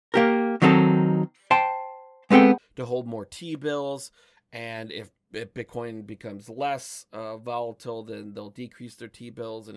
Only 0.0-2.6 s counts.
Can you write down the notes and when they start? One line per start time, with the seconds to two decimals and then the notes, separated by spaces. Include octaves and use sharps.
0.14 A#3 G4 A#4
0.62 D#3 F#3 C4 D#4 A4
1.51 C5 G5 A5 C6
2.30 G#3 B3 C4 A4 G5